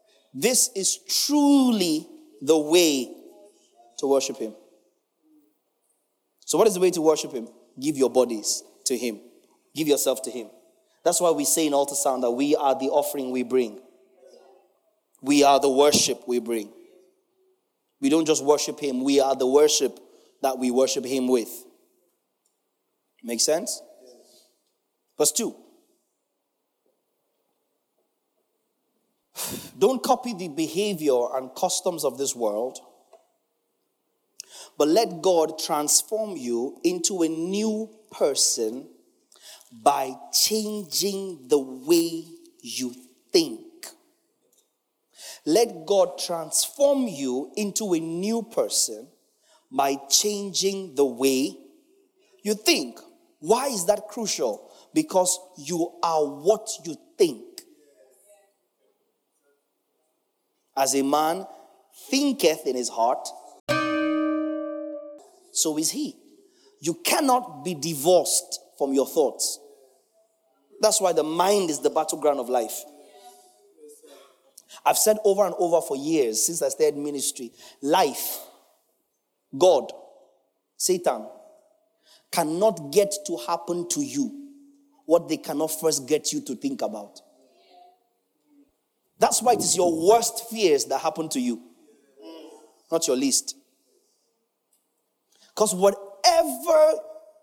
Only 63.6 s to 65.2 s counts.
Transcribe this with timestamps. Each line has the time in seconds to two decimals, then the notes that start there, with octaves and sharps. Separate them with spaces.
63.69 D#4 D5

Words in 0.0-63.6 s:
This is truly the way to worship him. So, what is the way to worship him? Give your bodies to him, give yourself to him. That's why we say in altar sound that we are the offering we bring, we are the worship we bring. We don't just worship him, we are the worship that we worship him with. Make sense? Verse 2. Don't copy the behavior and customs of this world, but let God transform you into a new person by changing the way you think. Let God transform you into a new person by changing the way you think. Why is that crucial? because you are what you think. As a man thinketh in his heart,